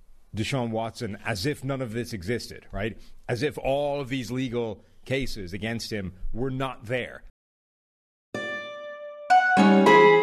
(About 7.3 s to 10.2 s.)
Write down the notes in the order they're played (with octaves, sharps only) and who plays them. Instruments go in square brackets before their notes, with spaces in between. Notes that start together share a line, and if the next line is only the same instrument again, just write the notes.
[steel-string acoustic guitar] D5
[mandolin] F#5
[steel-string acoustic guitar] G3 C#4 D#4 [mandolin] C#5
[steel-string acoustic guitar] E3 G#4 C5 [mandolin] G#5 B5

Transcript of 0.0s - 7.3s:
Deshaun Watson as if none of this existed, right? As if all of these legal cases against him were not there.